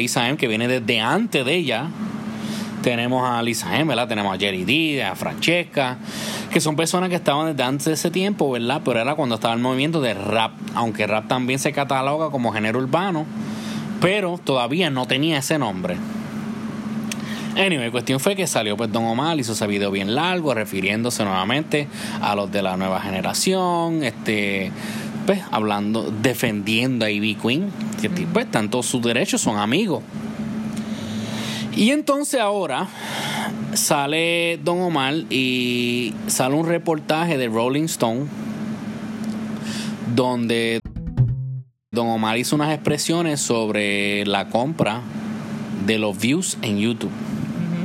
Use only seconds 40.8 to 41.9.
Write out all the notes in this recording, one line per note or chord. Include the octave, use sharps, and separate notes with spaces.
D#3
E3
B3
C3
C3